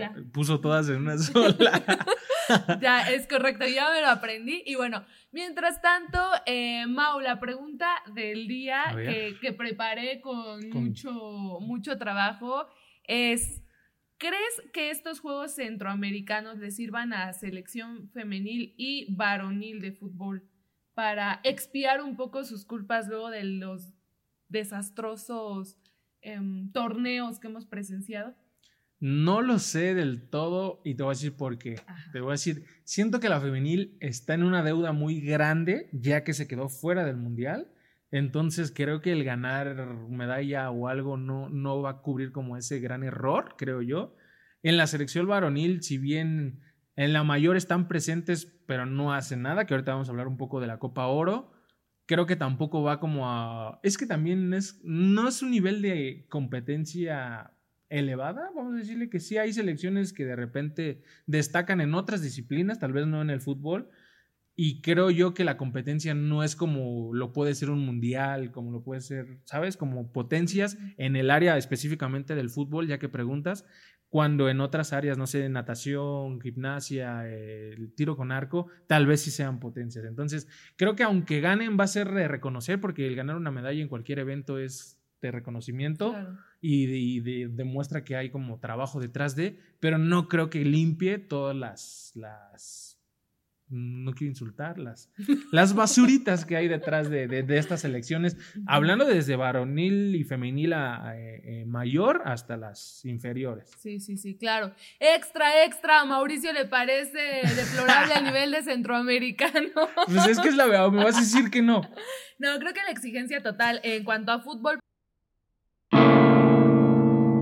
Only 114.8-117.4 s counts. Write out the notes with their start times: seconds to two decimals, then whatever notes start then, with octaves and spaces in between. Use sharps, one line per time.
115.93 A2 C#3 A3 A#3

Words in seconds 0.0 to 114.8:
Ya. puso todas en una sola. Ya, es correcto, ya me lo aprendí. Y bueno, mientras tanto, eh, Mau, la pregunta del día que, que preparé con, Con- Mucho, mucho trabajo es, ¿crees que estos Juegos Centroamericanos le sirvan a selección femenil y varonil de fútbol para expiar un poco sus culpas luego de los desastrosos em, torneos que hemos presenciado? No lo sé del todo y te voy a decir por qué. Ajá. Te voy a decir, siento que la femenil está en una deuda muy grande ya que se quedó fuera del mundial. Entonces creo que el ganar medalla o algo no, no va a cubrir como ese gran error, creo yo. En la selección varonil, si bien en la mayor están presentes, pero no hacen nada, que ahorita vamos a hablar un poco de la Copa Oro, creo que tampoco va como a... Es que también es, no es un nivel de competencia elevada, vamos a decirle que sí hay selecciones que de repente destacan en otras disciplinas, tal vez no en el fútbol, y creo yo que la competencia no es como lo puede ser un mundial, como lo puede ser, ¿sabes? Como potencias en el área específicamente del fútbol, ya que preguntas, cuando en otras áreas, no sé, natación, gimnasia, el tiro con arco, tal vez sí sean potencias. Entonces, creo que aunque ganen va a ser reconocer, porque el ganar una medalla en cualquier evento es de reconocimiento Claro. y, de- y de- demuestra que hay como trabajo detrás de, pero no creo que limpie todas las, las no quiero insultarlas, las basuritas que hay detrás de, de- estas elecciones, hablando desde varonil y femenil a, a, eh, eh, mayor hasta las inferiores. Sí, sí, sí, claro. Extra, extra, a Mauricio le parece deplorable a nivel de centroamericano. Pues es que es la verdad, me vas a decir que no. No, creo que la exigencia total en cuanto a fútbol,